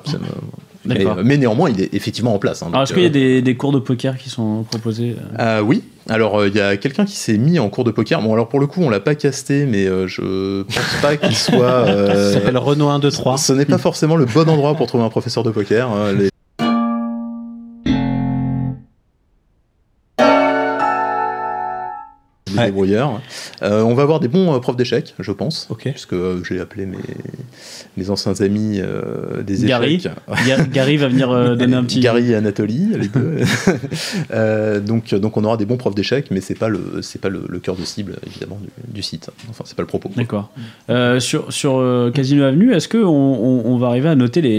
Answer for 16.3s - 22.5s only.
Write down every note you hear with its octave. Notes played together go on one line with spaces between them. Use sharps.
A#3 D5 G#5
F1 A3 C4
B2 A3 C#4 F#4 D5 D#5
G#5 A5 E6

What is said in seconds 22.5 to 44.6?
les Ouais. débrouilleurs. Euh, on va avoir des bons euh, profs d'échecs, je pense. Ok. Puisque euh, j'ai appelé mes, mes anciens amis euh, des Gary. échecs. Ga- Gary va venir euh, donner un petit. Gary et Anatoly, les deux. Euh, donc, donc on aura des bons profs d'échecs, mais c'est pas le c'est pas le, le cœur de cible évidemment du, du site. Enfin, c'est pas le propos. D'accord. Euh, sur sur euh, Casino Avenue, est-ce qu'on on, on va arriver à noter les,